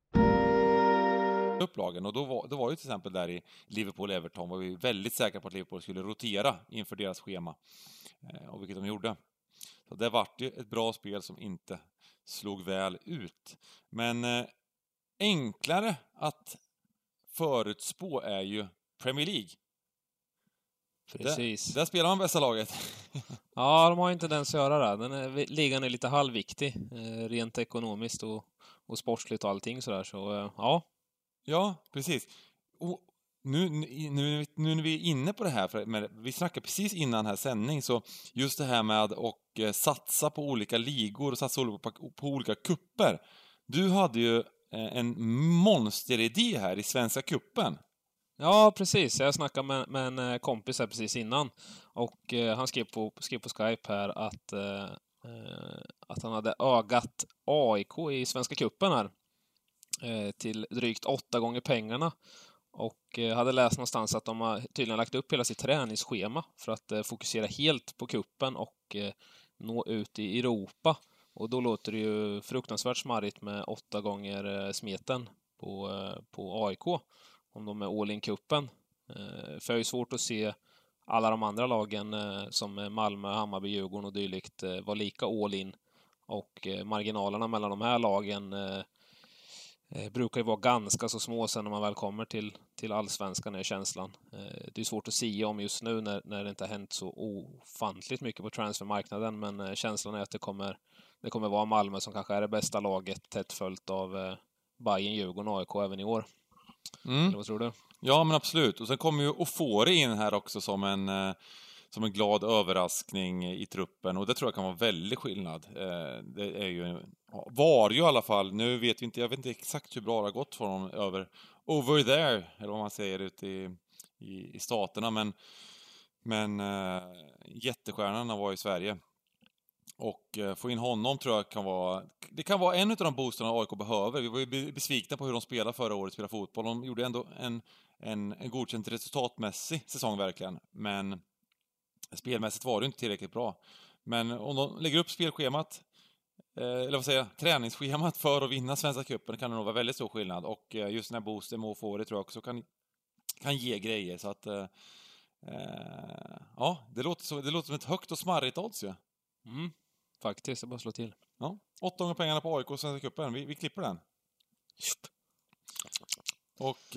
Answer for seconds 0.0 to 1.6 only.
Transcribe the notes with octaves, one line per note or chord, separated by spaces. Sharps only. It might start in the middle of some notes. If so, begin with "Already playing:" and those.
G3 C4 F4 A#4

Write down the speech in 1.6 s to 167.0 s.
upp lagen. Och då var, då var ju till exempel där i Liverpool-Everton, var vi väldigt säkra på att Liverpool skulle rotera inför deras schema. Uh, och vilket de gjorde. Så det vart ju ett bra spel som inte slog väl ut. Men uh, enklare att förutspå är ju Premier League. Precis. Där, där spelar man bästa laget. ja, de har inte ens att göra det. Den är, ligan är lite halvviktig, eh, rent ekonomiskt och, och sportsligt och allting sådär, så eh, ja. Ja, precis. Och nu, nu, nu när vi är inne på det här, för, med, vi snackade precis innan här sändning, så just det här med att eh, satsa på olika ligor och satsa på, på olika kupper. Du hade ju eh, en monsteridé här i Svenska kuppen Ja, precis. Jag snackade med, med en eh, kompis här precis innan. Och eh, han skrev på, skrev på Skype här att, eh, eh att han hade ögat AIK i Svenska Cupen här. Eh, till drygt åtta gånger pengarna. Och eh, hade läst någonstans att de har tydligen lagt upp hela sitt träningsschema för att eh, fokusera helt på kuppen och nå ut i Europa. Och då låter det ju fruktansvärt smarrigt med åtta gånger smeten på, på AIK om de är all in-cupen. Eh, för jag har ju svårt att se alla de andra lagen eh, som Malmö, Hammarby, Djurgården och dylikt var vara lika all in. Och marginalerna mellan de här lagen brukar ju vara ganska så små sen när man väl kommer till, till allsvenskan, är känslan. Det är svårt att säga om just nu när, när det inte har hänt så ofantligt mycket på transfermarknaden, men känslan är att det kommer, det kommer vara Malmö som kanske är det bästa laget, tätt följt av Bayern, Djurgården och AIK även i år. Mm. Eller vad tror du? Ja, men absolut. Och sen kommer ju Ofori in här också som en, eh, som en glad överraskning i truppen och det tror jag kan vara väldigt skillnad. Eh, det är ju, var ju i alla fall, nu vet vi inte, jag vet inte exakt hur bra det har gått för honom över, over there, eller vad man säger ute i, i, i staterna, men, men eh, jättestjärnan var i Sverige. Och eh, få in honom tror jag kan vara... Det kan vara en av de boosterna AIK behöver. Vi var ju besvikna på hur de spelade förra året, spelade fotboll. De gjorde ändå en, en, en godkänt resultatmässig säsong verkligen. Men spelmässigt var det inte tillräckligt bra. Men om de lägger upp spelschemat, eh, eller vad säger jag, träningsschemat för att vinna Svenska cupen kan det nog vara väldigt stor skillnad. Och eh, just den här boosten med det tror jag också kan, kan ge grejer. Så att, eh, eh, ja, det låter, så, det låter som ett högt och smarrigt odds ju. Ja. Mm, faktiskt, det är bara att slå till. Ja, 800 pengarna på AIK och Svenska cupen. Vi, vi klipper den. Och